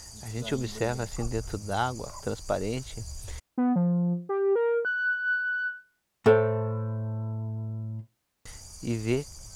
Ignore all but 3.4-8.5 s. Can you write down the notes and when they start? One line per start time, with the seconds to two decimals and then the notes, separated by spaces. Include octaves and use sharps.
3.58 B3
3.76 F3
4.29 G4
4.56 A#4
4.85 F#6
6.26 A2 A4 C5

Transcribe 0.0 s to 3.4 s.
A gente observa assim dentro d'água, transparente,